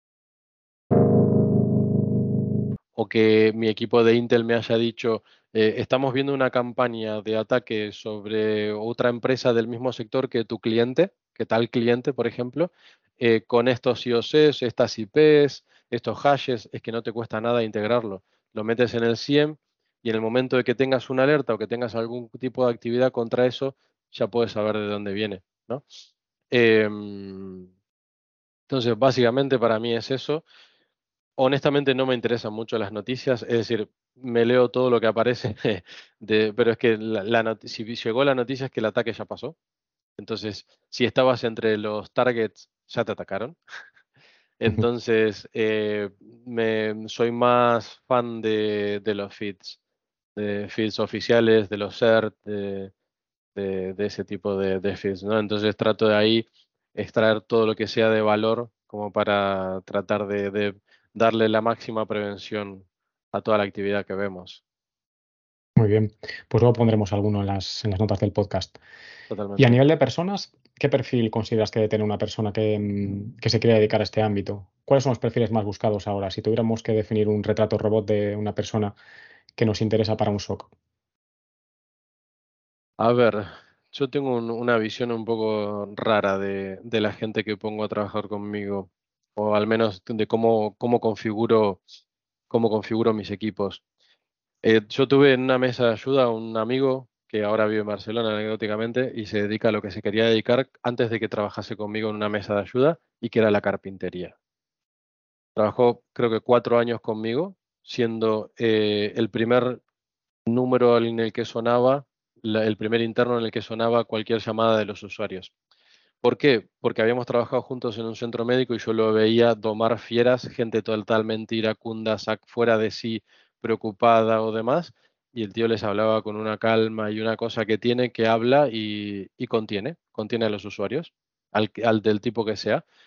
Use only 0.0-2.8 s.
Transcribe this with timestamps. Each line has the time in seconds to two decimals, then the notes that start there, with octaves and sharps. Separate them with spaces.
0.91 G#2 C3 D#3 F#3 G#3 A#3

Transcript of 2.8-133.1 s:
o que mi equipo de Intel me haya dicho, eh, estamos viendo una campaña de ataque sobre otra empresa del mismo sector que tu cliente, que tal cliente, por ejemplo, eh, con estos IOCs, estas IPs, estos hashes, es que no te cuesta nada integrarlo. Lo metes en el SIEM y en el momento de que tengas una alerta o que tengas algún tipo de actividad contra eso, ya puedes saber de dónde viene, ¿no? Em, Entonces, básicamente para mí es eso. Honestamente no me interesan mucho las noticias, es decir, me leo todo lo que aparece, de, pero es que la, la si llegó la noticia es que el ataque ya pasó. Entonces, si estabas entre los targets, ya te atacaron. Entonces, eh, me, soy más fan de, de los feeds, de feeds oficiales, de los CERT, de, de, de ese tipo de, de feeds, ¿no? Entonces trato de ahí extraer todo lo que sea de valor como para tratar de darle la máxima prevención a toda la actividad que vemos. Muy bien. Pues luego pondremos alguno en las, en las notas del podcast. Totalmente. Y a nivel de personas, ¿qué perfil consideras que debe tener una persona que, mm, que se quiere dedicar a este ámbito? ¿Cuáles son los perfiles más buscados ahora? Si tuviéramos que definir un retrato robot de una persona que nos interesa para un SOC. A ver, yo tengo un- una visión un poco rara de, de la gente que pongo a trabajar conmigo, o al menos de cómo, cómo configuro, cómo configuro mis equipos. Eh, yo tuve en una mesa de ayuda a un amigo que ahora vive en Barcelona anecdóticamente y se dedica a lo que se quería dedicar antes de que trabajase conmigo en una mesa de ayuda y que era la carpintería. Trabajó creo que cuatro años conmigo, siendo eh, el primer número en el que sonaba, el primer interno en el que sonaba cualquier llamada de los usuarios. ¿Por qué? Porque habíamos trabajado juntos en un centro médico y yo lo veía domar fieras, gente totalmente iracunda, fuera de sí, preocupada o demás, y el tío les hablaba con una calma y una cosa que tiene que habla y, y contiene, contiene a los usuarios, al, al del tipo que sea.